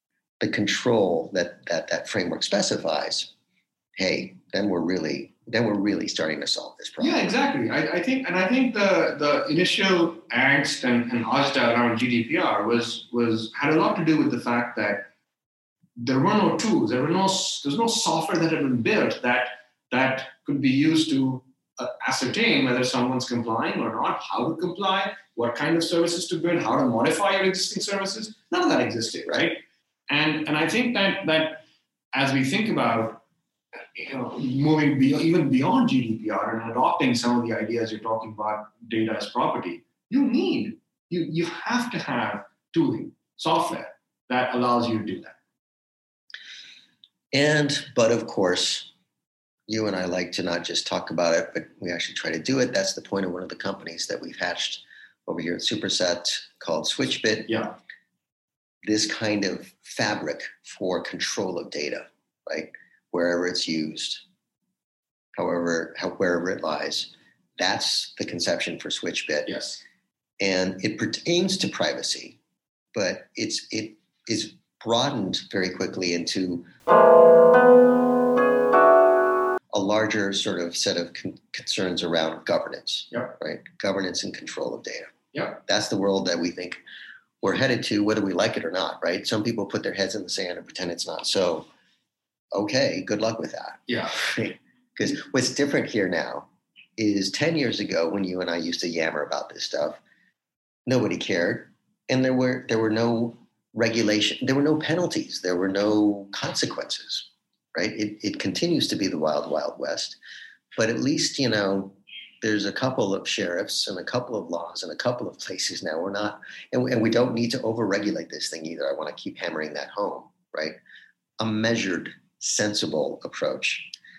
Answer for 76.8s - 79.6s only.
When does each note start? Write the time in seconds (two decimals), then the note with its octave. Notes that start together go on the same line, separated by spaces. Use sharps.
76.87 E3 F3 G#3 A#3
77.54 B3
78.36 C#4 G#4
78.73 D4 F#4 E5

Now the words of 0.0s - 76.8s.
the control that that, that framework specifies, hey, then we're really then we're really starting to solve this problem. Yeah, exactly. I, I think, and I think the the initial angst and, and agita around GDPR was was had a lot to do with the fact that there were no tools, there were no there's no software that had been built that that could be used to uh, ascertain whether someone's complying or not, how to comply, what kind of services to build, how to modify your existing services. None of that existed, right? And and I think that that as we think about you know, moving be, even beyond GDPR and adopting some of the ideas you're talking about, data as property, you need, you, you have to have tooling, software that allows you to do that. And, but of course, you and I like to not just talk about it, but we actually try to do it. That's the point of one of the companies that we've hatched over here at Superset called Switchbit. Yeah. This kind of fabric for control of data, right? Wherever it's used, however, how, wherever it lies. That's the conception for SwitchBit. Yes. And it pertains to privacy, but it's it is broadened very quickly into